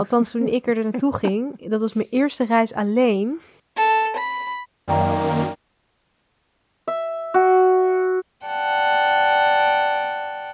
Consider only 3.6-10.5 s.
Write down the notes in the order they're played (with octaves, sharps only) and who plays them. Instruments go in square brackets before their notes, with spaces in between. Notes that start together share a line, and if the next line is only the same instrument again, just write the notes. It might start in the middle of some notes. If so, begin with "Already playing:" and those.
[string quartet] A4
B5
[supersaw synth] F#2 D#3 A#3 [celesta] D5 G5 A#5
[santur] E5
F#4
[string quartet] D5 F#5 G5 A5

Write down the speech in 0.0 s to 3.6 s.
Althans, toen ik er naartoe ging, dat was mijn eerste reis alleen